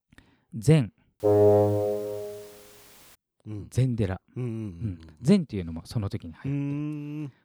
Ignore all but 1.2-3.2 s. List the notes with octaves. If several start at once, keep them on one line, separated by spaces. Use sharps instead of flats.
G#2